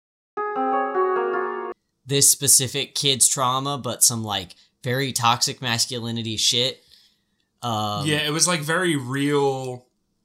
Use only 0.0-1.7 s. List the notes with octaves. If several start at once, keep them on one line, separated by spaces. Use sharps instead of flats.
G#4
C4
C#5
F#4
A#3
F4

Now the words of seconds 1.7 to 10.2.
this specific kid's trauma, but some like very toxic masculinity shit. Um, yeah, it was like very real